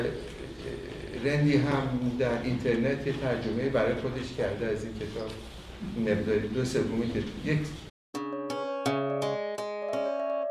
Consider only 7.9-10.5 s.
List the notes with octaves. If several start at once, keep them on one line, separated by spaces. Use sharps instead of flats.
C#3 D4
C#5
C#4 B4
C#5
C#3 E5
D5
G#3
G#3
D5
E5
C#4 D5
C#5
E5
D5